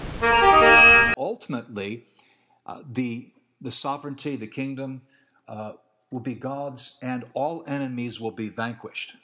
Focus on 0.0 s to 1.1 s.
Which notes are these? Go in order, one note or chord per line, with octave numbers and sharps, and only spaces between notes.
A#3
A#4
G4
D#4
A#3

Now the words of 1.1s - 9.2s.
ultimately uh, the, the sovereignty, the kingdom, will be God's and all enemies will be vanquished.